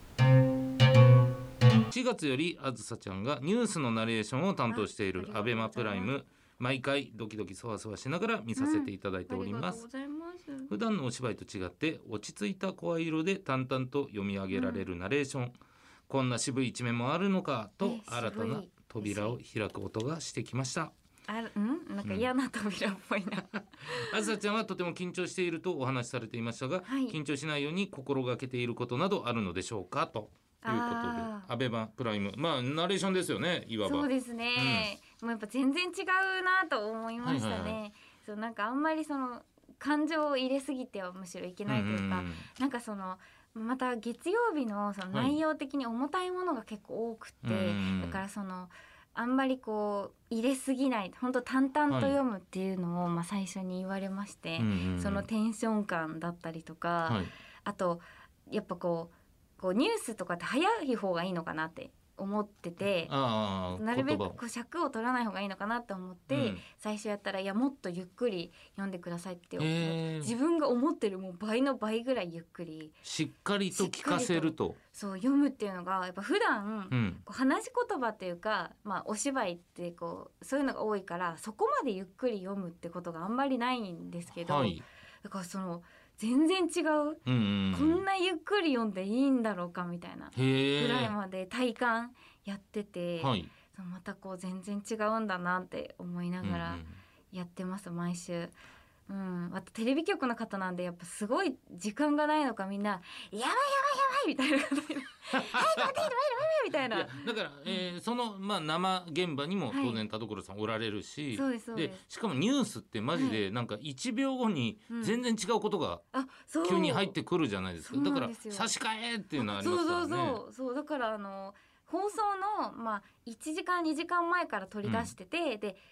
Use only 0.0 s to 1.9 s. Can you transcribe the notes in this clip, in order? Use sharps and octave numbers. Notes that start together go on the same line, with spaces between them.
C3
C3
B2
B2
A2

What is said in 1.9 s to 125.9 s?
4月よりあずさちゃんがニュースのナレーションを担当しているアベマプライム。毎回ドキドキそわそわしながら見させていただいております、ありがとうございます。普段のお芝居と違って落ち着いた声色で淡々と読み上げられるナレーション、こんな渋い一面もあるのかとえ新たな扉を開く音がしてきました。あるん？なんか嫌な扉っぽいな、あずさちゃんはとても緊張しているとお話しされていましたが、はい。緊張しないように心がけていることなどあるのでしょうかということで。アベマプライム。まあナレーションですよねいわば。そうですね、もうやっぱ全然違うなと思いましたね、はいはいはそうなんかあんまりその感情を入れすぎてはむしろいけないというか、うんうんうん。なんかそのまた月曜日のその内容的に重たいものが結構多くて、うんうん。だからそのあんまりこう入れすぎない本当淡々と読むっていうのを、まあ最初に言われまして、うんうんうん。そのテンション感だったりとか、はい。あとやっぱこうこうニュースとかって早い方がいいのかなって思ってて。なるべく尺を取らない方がいいのかなと思って、うん。最初やったらいやもっとゆっくり読んでくださいって自分が思ってるもう倍の倍ぐらいゆっくりしっかりと聞かせると。そう読むっていうのがやっぱ普段、うん。こう話し言葉っていうか、まあ、お芝居ってこうそういうのが多いからそこまでゆっくり読むってことがあんまりないんですけど、はい。だからその全然違う、うんうんこんなゆっくり読んでいいんだろうかみたいな。ぐらいまで体感やってて。またこう全然違うんだなって思いながらうんうんやってます、毎週。うん、あとテレビ局の方なんでやっぱすごい時間がないのかみんな「やばいやばいい」みたいな。感じで「はい待って待って待ってみたいな。だから、えーその、まあ、生現場にもはい当然田所さんおられるし、そうですそうです。しかもニュースってマジでなんか1秒後に全然違うことが 急に入ってくるじゃないですか、そうだから差し替えっていうのはありますからね。そうそうそう。そうだからあの 放送の、まあ、1時間2時間前から取り出してて、で